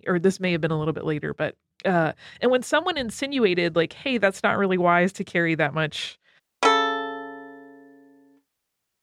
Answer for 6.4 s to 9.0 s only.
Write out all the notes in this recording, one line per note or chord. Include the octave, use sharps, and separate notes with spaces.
C#3 A4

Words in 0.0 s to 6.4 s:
Or this may have been a little bit later, but uh, and when someone insinuated like, "Hey, that's not really wise to carry that much